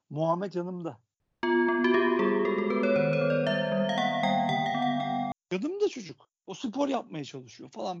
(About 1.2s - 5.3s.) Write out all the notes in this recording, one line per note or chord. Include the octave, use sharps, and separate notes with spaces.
B3 F4
B3
F#4
B3 G4
G3 G#4
G#3 A4
A4
B3 B4
C#5
D#3 C5
C5
B3
D5
G3 E5
G3
F5
A#3 F#5
G3 G5
D3 F#5
F5
B3
F#5
B3 G5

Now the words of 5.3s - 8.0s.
Yanımda çocuk. O spor yapmaya çalışıyor falan.